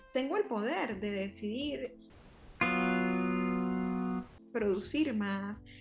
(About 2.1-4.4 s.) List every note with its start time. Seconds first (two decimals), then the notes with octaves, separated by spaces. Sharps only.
2.61 F#3 B3 F4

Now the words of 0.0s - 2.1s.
tengo el poder de decidir